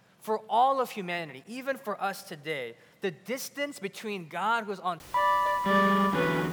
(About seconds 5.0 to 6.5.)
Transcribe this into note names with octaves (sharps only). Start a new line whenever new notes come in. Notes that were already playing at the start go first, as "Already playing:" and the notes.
D5 B5
G3 G#3 D5
E2 D3 F#3 C#4 B4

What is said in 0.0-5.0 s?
For all of humanity, even for us today, the distance between God, who is on